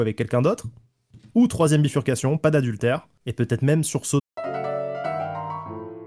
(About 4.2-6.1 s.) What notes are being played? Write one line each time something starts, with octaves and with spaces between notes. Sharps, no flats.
E5
C#3 F#3 A3 D#5 F5
E5 F#5
D5 E5
F5
G2 D#3 G3 E5 F#5
F5 G5
A#5 C6
B5 C#6
A2 F3 A3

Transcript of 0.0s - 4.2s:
avec quelqu'un d'autre. Ou troisième bifurcation, pas d'adultère, et peut-être même sursaut